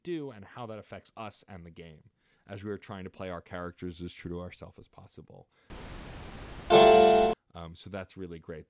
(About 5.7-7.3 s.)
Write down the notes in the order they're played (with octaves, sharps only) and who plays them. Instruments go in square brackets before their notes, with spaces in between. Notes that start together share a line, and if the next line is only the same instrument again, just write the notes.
[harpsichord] F#3 G3 A3 F4